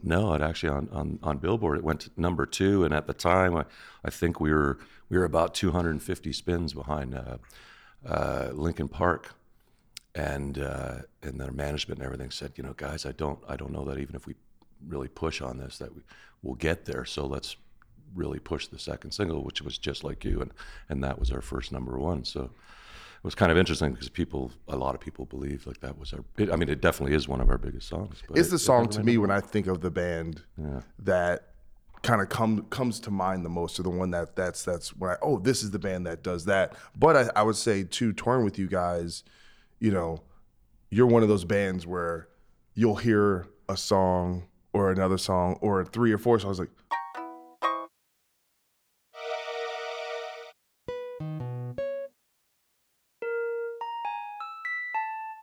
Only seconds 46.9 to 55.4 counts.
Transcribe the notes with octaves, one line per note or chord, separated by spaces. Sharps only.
G5 A#5 C#6
B3 E4
E3 C5 D#5 C#6
A#4 D#5 E5 F#5 D6
B4
D#3
B2
C#5
A#4
A#5
G#5
E6
B6
A5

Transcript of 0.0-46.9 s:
No, it actually on, on, on Billboard it went to number two, and at the time I, I think we were we were about 250 spins behind uh, uh, Linkin Park, and uh, and their management and everything said, you know, guys, I don't I don't know that even if we really push on this that we will get there. So let's really pushed the second single, which was just like you, and and that was our first number one. So it was kind of interesting because people, a lot of people believe like that was our. It, I mean, it definitely is one of our biggest songs. But It's the it song never to me when I think of the band that kind of come comes to mind the most, or the one that that's that's when I oh this is the band that does that. But I, I would say too, touring with you guys, you know, you're one of those bands where you'll hear a song or another song or three or four songs like